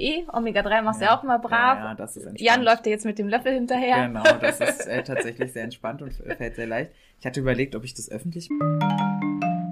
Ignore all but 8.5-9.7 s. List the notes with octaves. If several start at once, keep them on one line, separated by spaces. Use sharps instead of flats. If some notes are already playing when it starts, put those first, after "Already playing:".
Already playing: D4
D#3
G3 A#5
G#5
G3 A#5
D4
F3 F5